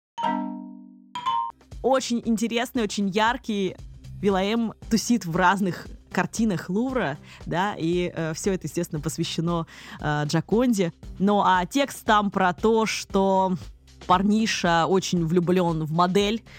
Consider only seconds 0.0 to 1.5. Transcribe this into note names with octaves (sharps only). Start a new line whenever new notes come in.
A#5
G3 B3 D4 A5 B5
B5
A#5 C6